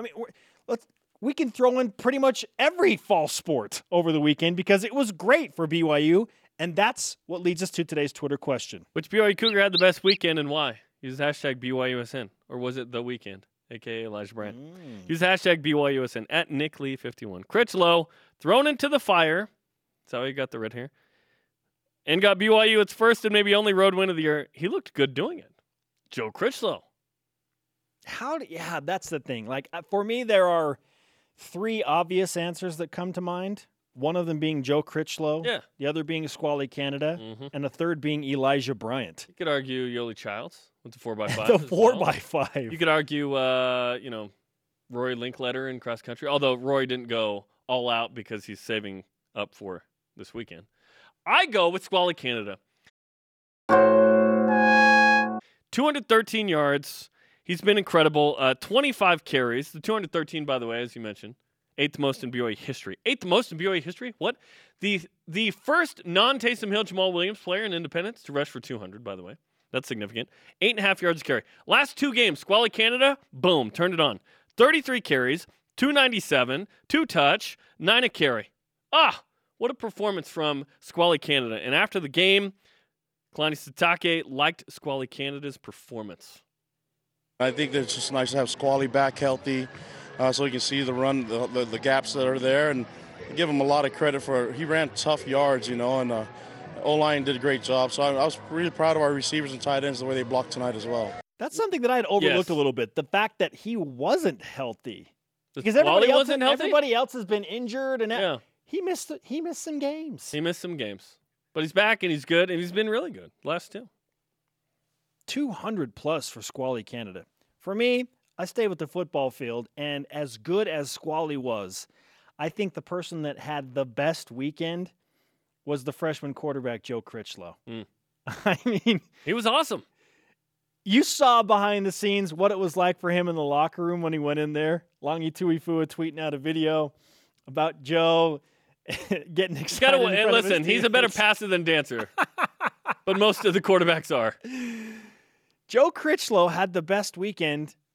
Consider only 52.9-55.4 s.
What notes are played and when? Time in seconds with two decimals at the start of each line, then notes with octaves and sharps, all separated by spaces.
53.69 A2 F#4 C5
54.51 G#5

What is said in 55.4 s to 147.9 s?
213 yards. He's been incredible. Uh, 25 carries. The 213, by the way, as you mentioned, eighth most in BYU history. Eighth most in BYU history. What? The the first non Taysom Hill Jamaal Williams player in Independence to rush for 200. By the way, that's significant. Eight and a half yards carry. Last two games, Squally Canada, boom, turned it on. 33 carries, 297, two touch, nine a carry. Ah, what a performance from Squally Canada. And after the game, Kalani Sitake liked Squally Canada's performance. I think it's just nice to have Squally back healthy, uh, so you can see the run, the, the, the, gaps that are there, and give him a lot of credit for he ran tough yards, you know, and uh, O line did a great job. So I, I, was really proud of our receivers and tight ends the way they blocked tonight as well. That's something that I had overlooked yes. a little bit. The fact that he wasn't healthy because everybody else, wasn't healthy? everybody else has been injured, and yeah. he missed he missed some games. He missed some games, but he's back and he's good, and he's been really good last two. 200 plus for Squally Canada. For me, I stay with the football field, and as good as Squally was, I think the person that had the best weekend was the freshman quarterback Joe Critchlow. Mm. I mean, he was awesome. You saw behind the scenes what it was like for him in the locker room when he went in there. Langi Tuifua tweeting out a video about Joe getting excited. Gotta, listen, he's a better passer than dancer, but most of the quarterbacks are. Joe Critchlow had the best weekend